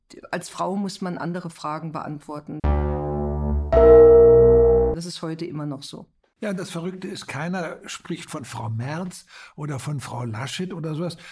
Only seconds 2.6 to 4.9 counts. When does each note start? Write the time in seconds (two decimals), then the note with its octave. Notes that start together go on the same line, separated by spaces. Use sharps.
2.64 D2
3.73 B1 A#4 E5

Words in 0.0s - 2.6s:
als Frau muss man andere Fragen beantworten.